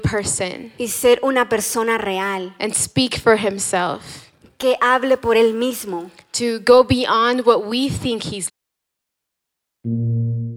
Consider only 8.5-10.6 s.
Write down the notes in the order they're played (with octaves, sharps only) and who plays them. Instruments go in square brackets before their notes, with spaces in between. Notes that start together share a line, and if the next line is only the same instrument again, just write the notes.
[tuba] A#2